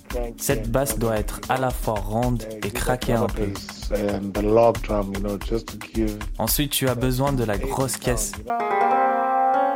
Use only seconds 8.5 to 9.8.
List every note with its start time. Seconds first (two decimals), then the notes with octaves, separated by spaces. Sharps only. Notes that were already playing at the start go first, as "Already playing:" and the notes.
Already playing: A#3
8.60 G#3
8.70 G3
8.81 A#3
8.91 C4
9.54 C#4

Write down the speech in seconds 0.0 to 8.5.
Cette basse doit être à la fois ronde et craquer un peu. Ensuite, tu as besoin de la grosse caisse